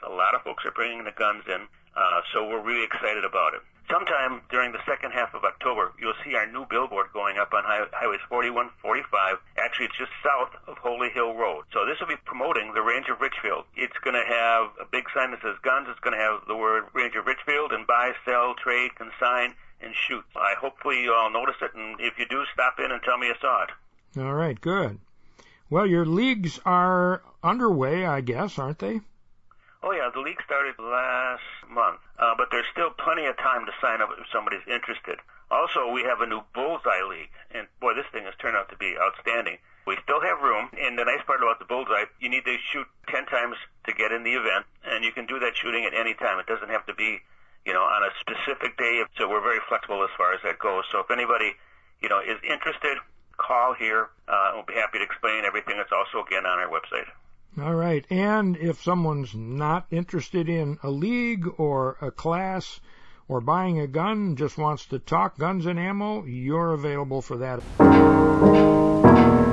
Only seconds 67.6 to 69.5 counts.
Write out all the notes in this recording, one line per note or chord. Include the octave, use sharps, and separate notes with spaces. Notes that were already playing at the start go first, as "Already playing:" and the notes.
F#2 D#3 G#3
D#3 G#3 D#4 A#4
E2 B2 A#3 E4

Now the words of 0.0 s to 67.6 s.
A lot of folks are bringing the guns in, uh, so we're really excited about it. Sometime during the second half of October, you'll see our new billboard going up on high, highways 41, 45. Actually, it's just south of Holy Hill Road. So this will be promoting the Range of Richfield. It's going to have a big sign that says guns. It's going to have the word Range of Richfield and buy, sell, trade, consign, and shoot. I hopefully you all notice it, and if you do, stop in and tell me you saw it. All right, good. Well, your leagues are underway, I guess, aren't they? Oh yeah, the league started last month, uh, but there's still plenty of time to sign up if somebody's interested. Also, we have a new Bullseye League, and boy, this thing has turned out to be outstanding. We still have room, and the nice part about the Bullseye, you need to shoot 10 times to get in the event, and you can do that shooting at any time. It doesn't have to be, you know, on a specific day, so we're very flexible as far as that goes. So if anybody, you know, is interested, call here. Uh, we'll be happy to explain everything. It's also, again, on our website. All right. And if someone's not interested in a league or a class or buying a gun, just wants to talk guns and ammo, you're available for that